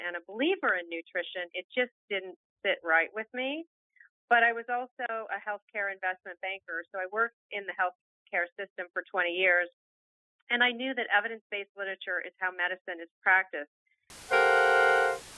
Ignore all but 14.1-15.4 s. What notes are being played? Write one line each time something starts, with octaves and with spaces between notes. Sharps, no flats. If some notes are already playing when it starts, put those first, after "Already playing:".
G4 A4 A#4 C5 F5 F#5